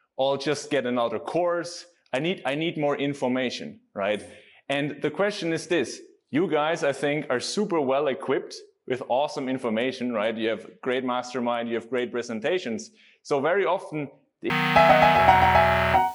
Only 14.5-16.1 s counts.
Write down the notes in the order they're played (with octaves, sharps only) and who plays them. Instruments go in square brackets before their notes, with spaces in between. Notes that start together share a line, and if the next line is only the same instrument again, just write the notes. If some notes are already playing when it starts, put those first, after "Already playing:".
Already playing: [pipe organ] D#3 F#3 B3
[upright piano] E5 G#5
D#5 F#5
E5 G#5
[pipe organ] E2 B2 F#3 [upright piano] E5 G#5
[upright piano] F#5 A#5
F#5 A#5
E5 G#5
F#5 A#5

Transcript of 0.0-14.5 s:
or just get another course. I need, I need more information, right? And the question is this. You guys, I think, are super well equipped with awesome information, right? You have great mastermind, you have great presentations. So very often the